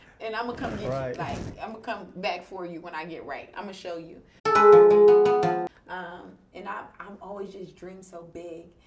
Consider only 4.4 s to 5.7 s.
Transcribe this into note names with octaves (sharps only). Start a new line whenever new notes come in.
A4
G#3 B4
F3
G#3
B3
B3
F3